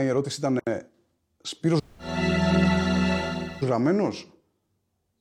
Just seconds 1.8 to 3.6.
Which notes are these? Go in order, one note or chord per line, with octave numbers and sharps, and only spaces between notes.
E2 F#3 E5 A5 F6 B6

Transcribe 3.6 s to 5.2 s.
Γραμμένος»